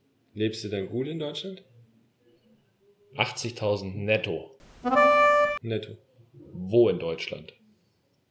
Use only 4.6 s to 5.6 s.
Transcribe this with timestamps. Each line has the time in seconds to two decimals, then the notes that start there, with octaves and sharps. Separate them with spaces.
4.85 B3
4.90 C4
4.96 D5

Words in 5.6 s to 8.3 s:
Netto. Wo in Deutschland?